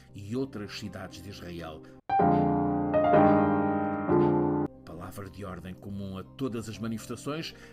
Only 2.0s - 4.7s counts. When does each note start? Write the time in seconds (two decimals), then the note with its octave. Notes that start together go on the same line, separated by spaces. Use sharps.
2.10 G5
2.19 F2 D3 G#3 F5
2.94 D#5
3.04 F5
3.13 G2 D#3 G#3 D#5 G5
4.08 F2 D3 F3 G#3